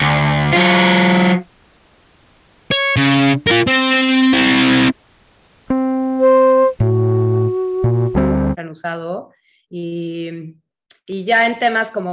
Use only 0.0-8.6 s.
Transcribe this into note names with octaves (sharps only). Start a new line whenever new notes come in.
D2
F#3 F4
C#5
C#3
F4 A#4
C4
C4 E4
C4
C5
A2 F#4
A#2
D2 G3 C4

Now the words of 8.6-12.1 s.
han usado y, y ya en temas como